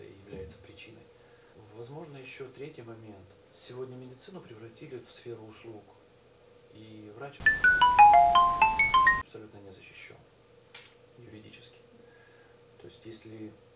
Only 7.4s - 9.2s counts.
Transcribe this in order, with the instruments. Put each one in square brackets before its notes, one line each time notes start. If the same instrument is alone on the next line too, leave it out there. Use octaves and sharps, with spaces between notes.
[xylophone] A6
F#6
B5
G#5
F5
C6
A5
C#7
C6
A#6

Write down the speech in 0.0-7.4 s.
и является причиной. Возможно, еще третий момент. Сегодня медицину превратили в сферу услуг, и врач